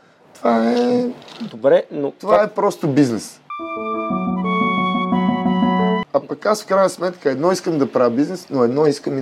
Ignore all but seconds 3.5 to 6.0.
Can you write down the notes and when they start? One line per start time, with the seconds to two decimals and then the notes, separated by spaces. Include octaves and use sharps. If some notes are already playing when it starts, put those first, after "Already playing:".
Already playing: D6
3.59 E4
3.76 A3
3.94 E4
4.10 F#3
4.27 F#3
4.36 B5
4.44 A3 C#6
4.61 F#3
4.78 F#3
4.95 F#3
5.12 F#3 B5
5.28 F#3
5.45 F#3 B5
5.62 F#3
5.79 A3